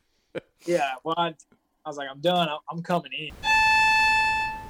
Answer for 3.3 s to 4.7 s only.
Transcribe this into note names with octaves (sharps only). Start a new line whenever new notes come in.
A5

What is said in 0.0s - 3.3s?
yeah, well, I, I, was like, I'm done. I'm coming in.